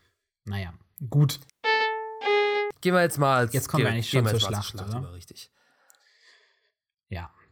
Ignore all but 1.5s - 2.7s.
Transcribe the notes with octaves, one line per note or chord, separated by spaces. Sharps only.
A4
G#4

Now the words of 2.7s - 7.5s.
Gehen wir jetzt mal als, Jetzt kommen wir eigentlich schon zur mal Schlacht, oder? richtig. Ja,